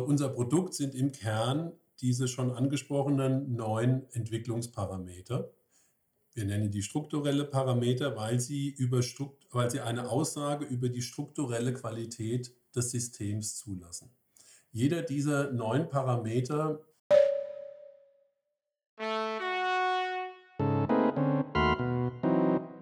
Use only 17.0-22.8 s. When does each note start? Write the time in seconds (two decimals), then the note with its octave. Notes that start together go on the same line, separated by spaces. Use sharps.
17.11 C#5 D5
19.00 A3
19.40 F#4
20.60 G#2 C#3 A4
20.89 A3 A#3 C4 D#4 G#4 B4
21.16 D3 C4 C#4
21.55 D#2 A3 F#4 B5 C6 F6
21.79 B2
22.23 E3 F#3 C4 D#4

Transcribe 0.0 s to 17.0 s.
unser Produkt sind im Kern diese schon angesprochenen neun Entwicklungsparameter. Wir nennen die strukturelle Parameter, weil sie, über, weil sie eine Aussage über die strukturelle Qualität des Systems zulassen. Jeder dieser neun Parameter